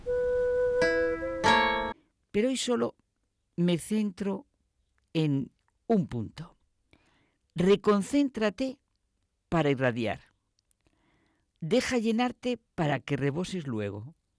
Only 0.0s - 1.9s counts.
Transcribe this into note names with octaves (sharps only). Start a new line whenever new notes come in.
B4
E4
C5
A3 A#3 C#5